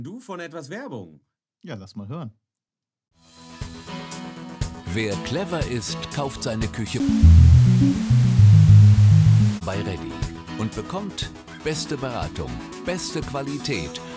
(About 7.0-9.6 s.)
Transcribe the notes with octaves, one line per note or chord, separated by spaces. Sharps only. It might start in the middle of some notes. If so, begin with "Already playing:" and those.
Already playing: C#4
A3
E2
B2
B2
F#3
C#4
A3
B2
F#3
G#2
D#3
G#2
G#3
G#2
D#3
A2
G#3